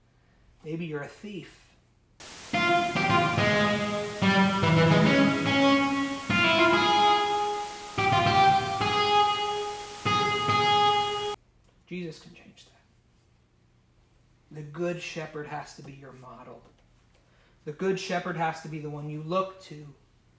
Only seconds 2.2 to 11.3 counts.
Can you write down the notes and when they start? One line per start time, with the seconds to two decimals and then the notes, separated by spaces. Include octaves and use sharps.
2.54 F4
2.96 G4
3.10 F4
3.38 G#3
4.22 G3
4.63 E3
4.77 E3
4.91 G#3
5.06 C#4
5.47 C#4
6.30 F4
6.44 E4
6.58 F4
6.73 G#4
7.99 G4
8.13 F4
8.27 G4
8.81 G#4
10.07 G#4
10.50 G#4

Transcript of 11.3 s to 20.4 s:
Jesus can change that. The Good Shepherd has to be your model. The Good Shepherd has to be the one you look to